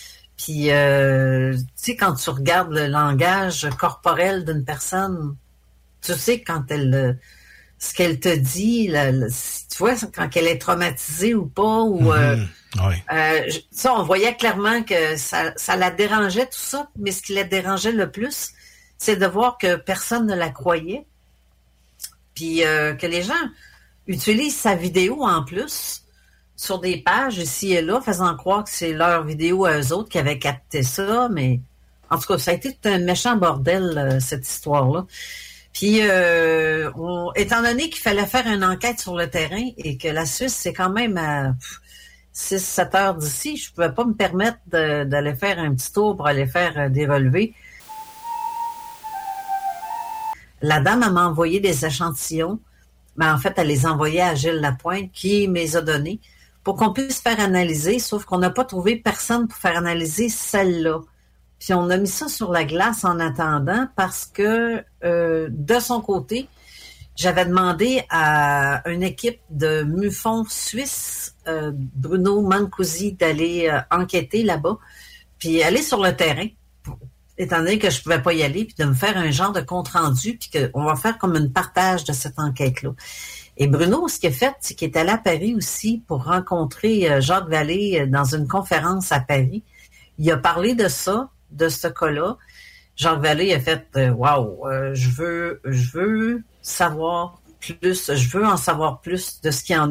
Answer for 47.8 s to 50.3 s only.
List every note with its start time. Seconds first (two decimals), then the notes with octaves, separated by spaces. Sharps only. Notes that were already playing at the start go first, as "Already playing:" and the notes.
47.89 A5
48.23 A#5
48.32 A5
48.43 A#5
49.04 A5
49.13 G5
49.20 A5
49.35 G5
49.50 G5
49.66 F5
49.82 A5
49.90 A#5
49.97 A5